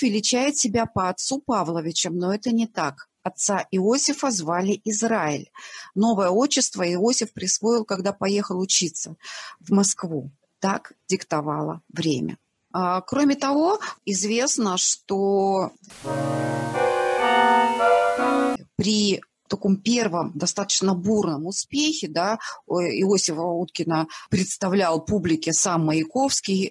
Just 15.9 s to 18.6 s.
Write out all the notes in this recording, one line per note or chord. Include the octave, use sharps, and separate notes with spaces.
A#2 C#3 D#4
F#4 B4 C5 D5 G5 G#5
A#3 B3 G4 F#5 A5 A#5
B4 D5 F5
B3 C#4 E4